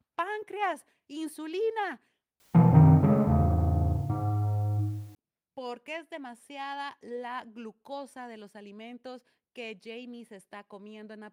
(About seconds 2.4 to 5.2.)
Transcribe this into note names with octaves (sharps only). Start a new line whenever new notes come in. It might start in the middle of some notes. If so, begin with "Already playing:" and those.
B2 E3 F3
F#2 C3 D#3
C#3 G#3 A3
E2 G#2 C#3
G#2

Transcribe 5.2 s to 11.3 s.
porque es demasiada la glucosa de los alimentos que Jamie se está comiendo en la